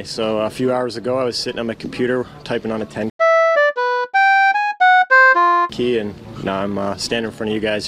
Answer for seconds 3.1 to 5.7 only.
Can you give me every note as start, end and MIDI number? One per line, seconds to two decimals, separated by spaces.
3.20 3.55 76
3.56 3.69 74
3.77 4.04 71
4.14 4.51 79
4.54 4.71 80
4.81 5.02 78
5.11 5.32 72
5.35 5.65 65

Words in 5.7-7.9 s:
key, and now I'm uh, standing in front of you guys.